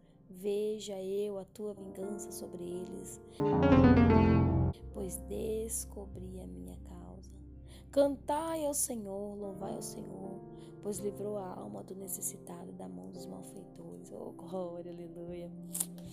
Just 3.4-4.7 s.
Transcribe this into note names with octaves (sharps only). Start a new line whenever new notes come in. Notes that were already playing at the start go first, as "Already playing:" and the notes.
Already playing: D3 G#3
F2
C#4
F1 C4
B3
F1
A#3
C2 A3
C2
C2